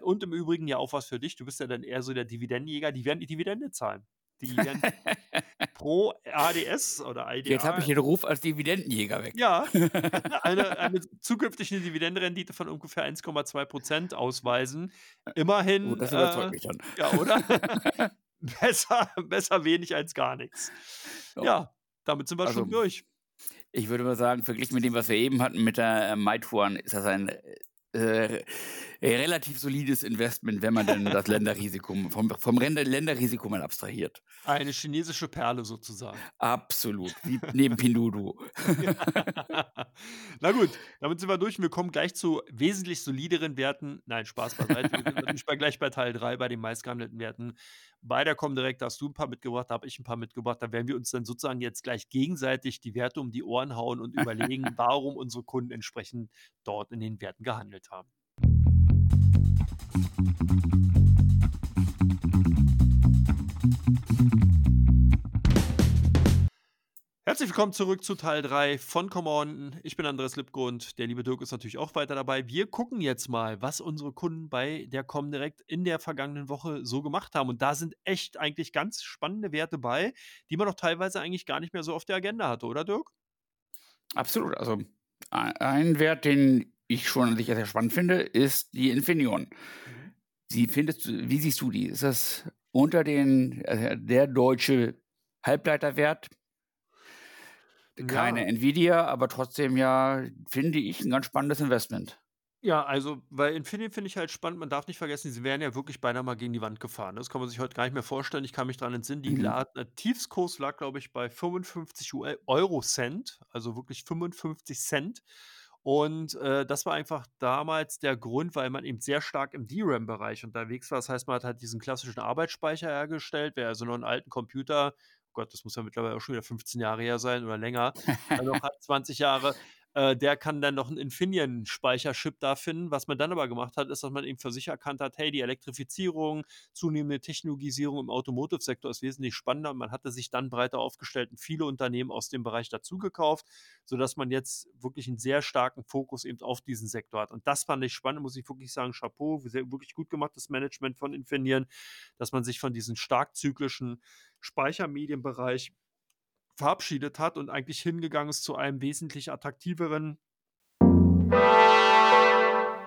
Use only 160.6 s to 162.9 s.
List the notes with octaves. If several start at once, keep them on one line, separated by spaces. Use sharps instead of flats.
F2 G3 A#3
G3 A3 B4 D#6
B4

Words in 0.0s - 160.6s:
Und im Übrigen ja auch was für dich. Du bist ja dann eher so der Dividendenjäger. Die werden die Dividende zahlen. Die werden pro ADS oder IDA. Jetzt habe ich den Ruf als Dividendenjäger weg. Ja, eine, eine zukünftige Dividendenrendite von ungefähr 1,2 Prozent ausweisen. Immerhin. Oh, das überzeugt äh, mich dann. Ja, oder? besser, besser wenig als gar nichts. Ja, ja damit sind wir also, schon durch. Ich würde mal sagen, verglichen mit dem, was wir eben hatten mit der äh, One, ist das ein äh, relativ solides Investment, wenn man denn das Länderrisiko vom, vom Länderrisiko mal abstrahiert. Eine chinesische Perle sozusagen. Absolut, wie neben Pinduoduo. Na gut, damit sind wir durch. Wir kommen gleich zu wesentlich solideren Werten. Nein, Spaß beiseite. Wir sind natürlich bei, gleich bei Teil 3 bei den meistgehandelten Werten. Bei der Comdirect hast du ein paar mitgebracht, da habe ich ein paar mitgebracht. Da werden wir uns dann sozusagen jetzt gleich gegenseitig die Werte um die Ohren hauen und überlegen, warum unsere Kunden entsprechend dort in den Werten gehandelt haben. Herzlich willkommen zurück zu Teil 3 von Come On. Ich bin Andreas Lippgrund. Der liebe Dirk ist natürlich auch weiter dabei. Wir gucken jetzt mal, was unsere Kunden bei der Comdirect in der vergangenen Woche so gemacht haben. Und da sind echt eigentlich ganz spannende Werte bei, die man doch teilweise eigentlich gar nicht mehr so auf der Agenda hatte, oder Dirk? Absolut. Also ein Wert, den ich schon sicher sehr spannend finde, ist die Infineon. Mhm. Sie findest, wie siehst du die? Ist das unter den, also der deutsche Halbleiterwert? keine ja. Nvidia, aber trotzdem ja, finde ich, ein ganz spannendes Investment. Ja, also, weil Infinity finde ich halt spannend. Man darf nicht vergessen, sie wären ja wirklich beinahe mal gegen die Wand gefahren. Das kann man sich heute gar nicht mehr vorstellen. Ich kann mich daran entsinnen. Die mhm. Tiefskurs lag, glaube ich, bei 55 Euro Cent, also wirklich 55 Cent. Und äh, das war einfach damals der Grund, weil man eben sehr stark im DRAM-Bereich unterwegs war. Das heißt, man hat halt diesen klassischen Arbeitsspeicher hergestellt. Wer also noch einen alten Computer Gott, das muss ja mittlerweile auch schon wieder 15 Jahre her sein oder länger, also noch 20 Jahre, äh, der kann dann noch einen Infineon-Speicherchip da finden. Was man dann aber gemacht hat, ist, dass man eben für sich erkannt hat, hey, die Elektrifizierung, zunehmende Technologisierung im Automotive-Sektor ist wesentlich spannender. Man hatte sich dann breiter aufgestellt und viele Unternehmen aus dem Bereich dazugekauft, sodass man jetzt wirklich einen sehr starken Fokus eben auf diesen Sektor hat. Und das fand ich spannend, muss ich wirklich sagen, Chapeau, sehr, wirklich gut gemachtes Management von Infineon, dass man sich von diesen stark zyklischen Speichermedienbereich verabschiedet hat und eigentlich hingegangen ist zu einem wesentlich attraktiveren